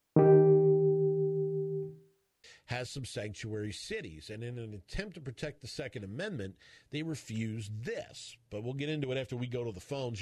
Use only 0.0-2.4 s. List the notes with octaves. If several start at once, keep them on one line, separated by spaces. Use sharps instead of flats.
D#3 G4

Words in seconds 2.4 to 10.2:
has some sanctuary cities. And in an attempt to protect the Second Amendment, they refused this. But we'll get into it after we go to the phones.